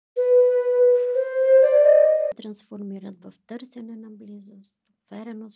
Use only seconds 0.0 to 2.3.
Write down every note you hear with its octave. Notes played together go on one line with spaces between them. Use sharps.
B4
C5
D5
D#5